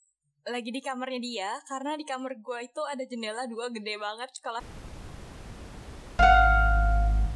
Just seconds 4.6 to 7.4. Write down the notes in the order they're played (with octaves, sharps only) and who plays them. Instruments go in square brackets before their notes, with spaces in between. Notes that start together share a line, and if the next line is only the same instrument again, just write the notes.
[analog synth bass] G#1 [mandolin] F5 F#5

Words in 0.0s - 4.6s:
lagi di kamarnya dia karena di kamar gue itu ada jendela dua gede banget kalau